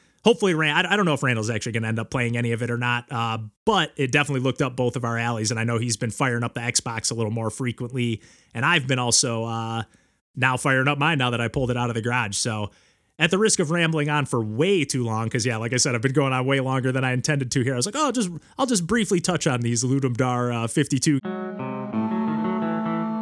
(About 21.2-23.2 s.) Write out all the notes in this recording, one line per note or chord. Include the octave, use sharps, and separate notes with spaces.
F#3 G#3
C3
A2 A3
F#3
D#3
E3
F#3
E3
E3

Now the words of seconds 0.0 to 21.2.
hopefully Rand, I don't know if Randall's actually going to end up playing any of it or not, uh, but it definitely looked up both of our alleys, and I know he's been firing up the Xbox a little more frequently, and I've been also uh, now firing up mine now that I pulled it out of the garage. So at the risk of rambling on for way too long, because yeah, like I said, I've been going on way longer than I intended to here. I was like, oh, just I'll just briefly touch on these Ludum Dare uh, 52